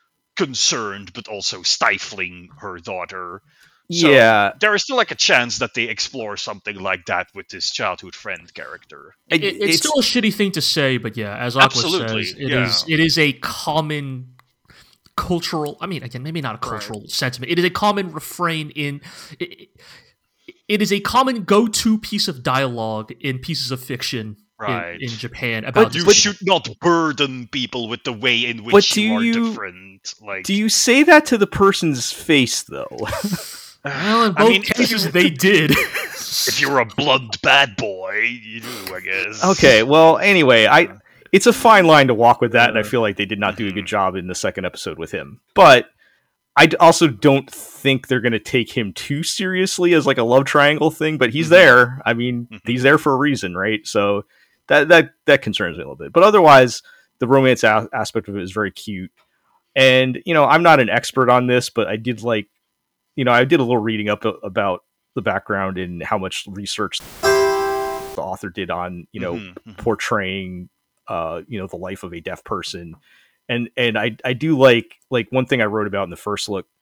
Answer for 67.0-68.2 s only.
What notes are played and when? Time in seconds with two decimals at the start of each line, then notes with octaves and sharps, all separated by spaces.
67.23 E4 G4 C5